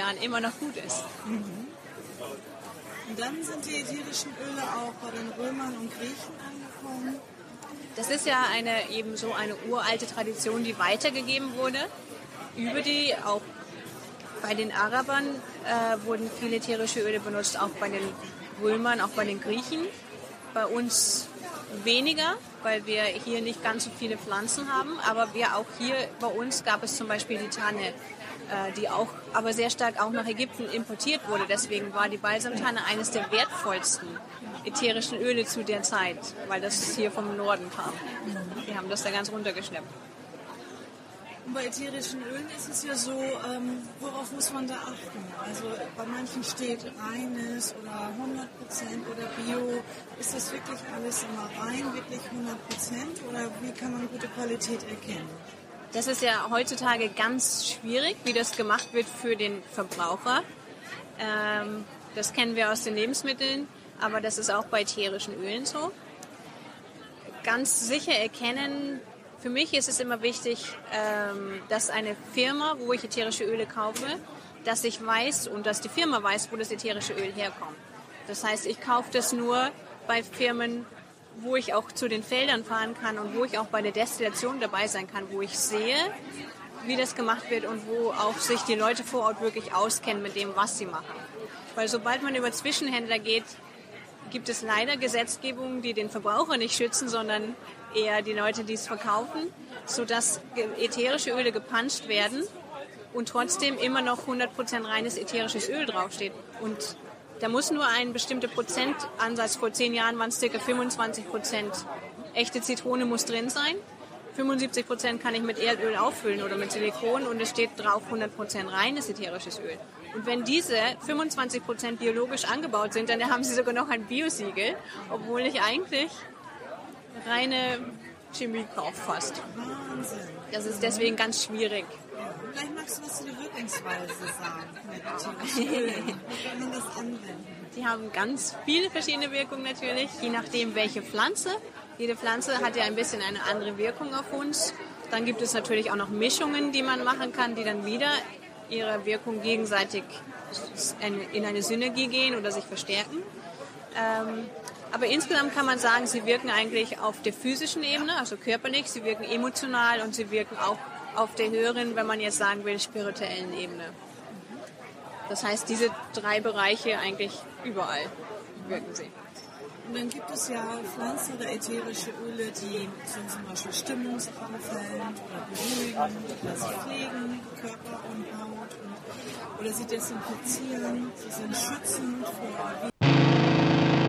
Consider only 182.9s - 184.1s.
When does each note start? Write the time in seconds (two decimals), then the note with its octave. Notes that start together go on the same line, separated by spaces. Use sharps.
183.03 C#3 E3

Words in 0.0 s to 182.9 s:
Jahren immer noch gut ist? Mhm. Und dann sind die ätherischen Öle auch bei den Römern und Griechen angekommen. Das ist ja eine eben so eine uralte Tradition, die weitergegeben wurde über die auch bei den Arabern äh, wurden viele ätherische Öle benutzt, auch bei den Römern, auch bei den Griechen. Bei uns weniger, weil wir hier nicht ganz so viele Pflanzen haben. Aber wir auch hier bei uns gab es zum Beispiel die Tanne, äh, die auch aber sehr stark auch nach Ägypten importiert wurde. Deswegen war die Balsamtanne eines der wertvollsten ätherischen Öle zu der Zeit, weil das hier vom Norden kam. Die haben das da ganz runtergeschleppt. Und bei ätherischen Ölen ist es ja so, ähm, worauf muss man da achten? Also bei manchen steht reines oder 100% oder Bio. Ist das wirklich alles immer rein, wirklich 100% oder wie kann man gute Qualität erkennen? Das ist ja heutzutage ganz schwierig, wie das gemacht wird für den Verbraucher. Ähm, das kennen wir aus den Lebensmitteln, aber das ist auch bei ätherischen Ölen so. Ganz sicher erkennen für mich ist es immer wichtig, ähm, dass eine Firma, wo ich ätherische Öle kaufe, dass ich weiß und dass die Firma weiß, wo das ätherische Öl herkommt. Das heißt, ich kaufe das nur bei Firmen, wo ich auch zu den Feldern fahren kann und wo ich auch bei der Destillation dabei sein kann, wo ich sehe, wie das gemacht wird und wo auch sich die Leute vor Ort wirklich auskennen mit dem, was sie machen. Weil sobald man über Zwischenhändler geht, gibt es leider Gesetzgebungen, die den Verbraucher nicht schützen, sondern eher die Leute, die es verkaufen, sodass ätherische Öle gepanscht werden und trotzdem immer noch 100% reines ätherisches Öl draufsteht. Und da muss nur ein bestimmter Prozentansatz, vor zehn Jahren waren es ca. 25% echte Zitrone muss drin sein. 75% kann ich mit Erdöl auffüllen oder mit Silikon und es steht drauf 100% reines ätherisches Öl. Und wenn diese 25% biologisch angebaut sind, dann haben sie sogar noch ein Biosiegel, obwohl ich eigentlich reine Chemie kaufe fast. Wahnsinn. Das ist deswegen ganz schwierig. Vielleicht magst du was zu der Wirkungsweise sagen. Wie kann man das anwenden? Die haben ganz viele verschiedene Wirkungen natürlich, je nachdem welche Pflanze. Jede Pflanze hat ja ein bisschen eine andere Wirkung auf uns. Dann gibt es natürlich auch noch Mischungen, die man machen kann, die dann wieder ihre Wirkung gegenseitig in eine Synergie gehen oder sich verstärken. Ähm, Aber insgesamt kann man sagen, sie wirken eigentlich auf der physischen Ebene, also körperlich, sie wirken emotional und sie wirken auch auf der höheren, wenn man jetzt sagen will, spirituellen Ebene. Das heißt, diese drei Bereiche eigentlich überall wirken sie. Und dann gibt es ja Pflanzen oder ätherische Öle, die zum Beispiel stimmungsaufhellend oder beruhigen oder sie pflegen Körper und Haut oder sie desinfizieren, sie sind schützend vor